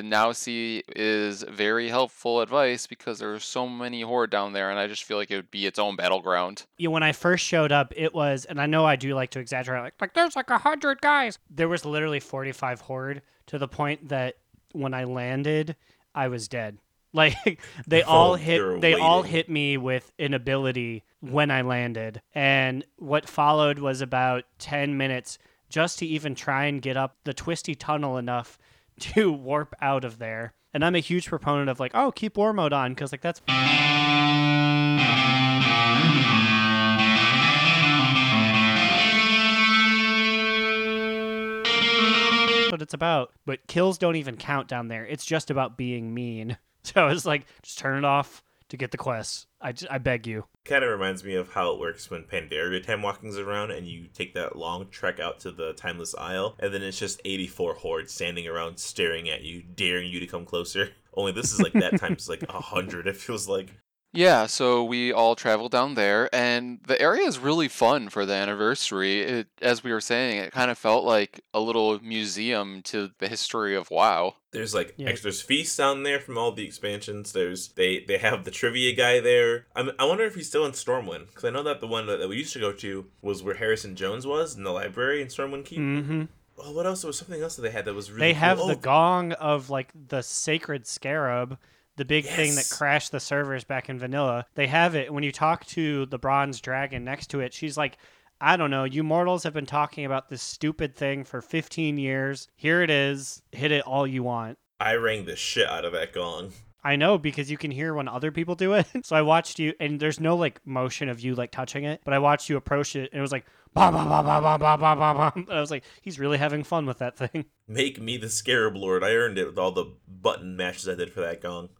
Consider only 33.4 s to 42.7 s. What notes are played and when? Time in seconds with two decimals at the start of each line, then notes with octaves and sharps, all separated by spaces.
33.49 C3
33.66 D3
34.99 C3
35.07 A#2
35.16 C3
35.61 C3
35.65 A#2
36.01 E3
36.08 D3
36.16 C3
36.25 A#2
36.31 A2
36.99 A2
37.16 A#2
37.32 C3
37.42 E3
37.48 D3
37.65 E3
37.82 D3
37.99 C3
38.15 C3
38.32 A2
38.54 A2
38.76 F3
38.88 G3
38.98 A3
41.65 A#3
41.82 A#3
41.98 A3
42.14 A#3
42.32 A#3
42.48 A#3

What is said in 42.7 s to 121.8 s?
what it's about. But kills don't even count down there. It's just about being mean. So it's like, just turn it off to get the quests. I, beg you. Kind of reminds me of how it works when Pandaria time walking's around and you take that long trek out to the Timeless Isle, and then it's just 84 hordes standing around staring at you, daring you to come closer. Only this is like that times like a hundred. It feels like Yeah, so we all traveled down there, and the area is really fun for the anniversary. It, as we were saying, it kind of felt like a little museum to the history of WoW. there's like Yeah. extra feasts down there from all the expansions. There's they they have the trivia guy there. I'm, I wonder if he's still in Stormwind because I know that the one that, that we used to go to was where Harrison Jones was in the library in Stormwind Keep. Mm-hmm. Oh, what else? There was something else that they had that was really. They cool. have Oh, the gong of like the sacred scarab, the big thing that crashed the servers back in vanilla. They have it. When you talk to the bronze dragon next to it, she's like, I don't know, you mortals have been talking about this stupid thing for 15 years. Here it is. Hit it all you want. I rang the shit out of that gong. I know because you can hear when other people do it. so I watched you, and there's no like motion of you like touching it, but I watched you approach it, and it was like, bah, bah, bah, bah, bah, bah, bah, bah, bah. And I was like, he's really having fun with that thing. Make me the Scarab Lord. I earned it with all the button mashes I did for that gong.